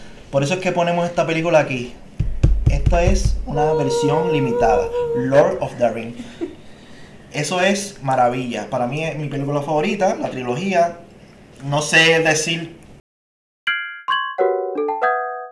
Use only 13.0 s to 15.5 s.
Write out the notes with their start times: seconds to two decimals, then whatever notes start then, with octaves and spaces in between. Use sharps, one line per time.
13.67 F6 G6 G#6 C7 D7 F#7
14.08 C6 C#6 G6 G#6 F#7
14.38 F#4 G4 A#4 B4 C#5 F#5
14.75 D4 A4
14.88 G5 A5
15.02 B4 E5 F#5 D#6 G6 G#6